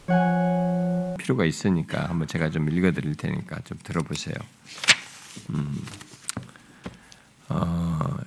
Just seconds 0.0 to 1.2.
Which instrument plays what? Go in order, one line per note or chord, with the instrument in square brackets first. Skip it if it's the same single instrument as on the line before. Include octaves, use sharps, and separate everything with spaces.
[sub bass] F3 [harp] C#5 F#5 G#5